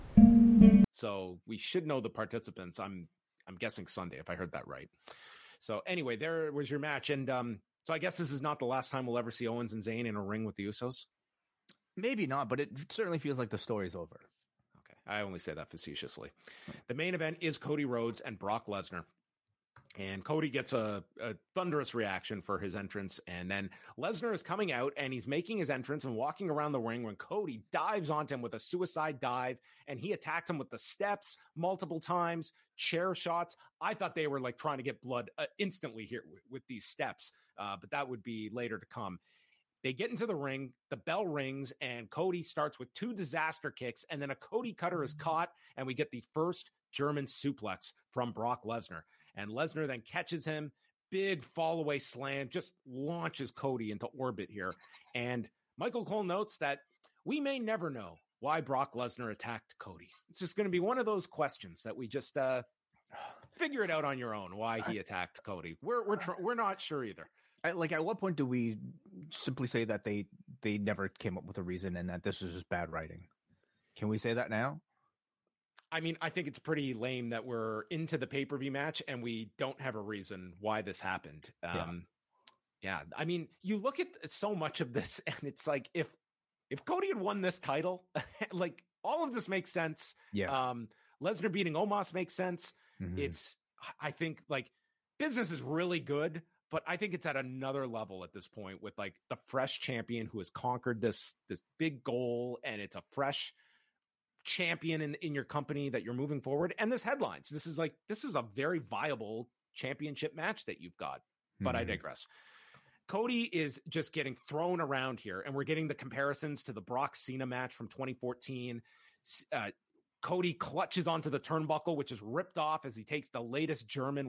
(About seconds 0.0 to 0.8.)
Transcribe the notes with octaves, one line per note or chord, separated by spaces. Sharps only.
G#3 A#3
G3 A3